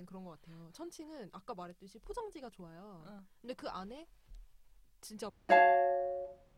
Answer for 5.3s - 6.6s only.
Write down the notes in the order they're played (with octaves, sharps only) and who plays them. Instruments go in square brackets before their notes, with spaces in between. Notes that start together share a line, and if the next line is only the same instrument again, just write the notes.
[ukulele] F#4 C#5 F5 A5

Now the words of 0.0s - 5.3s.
그런 것 같아요. 천칭은 아까 말했듯이 포장지가 좋아요. 어. 근데 그 안에 진짜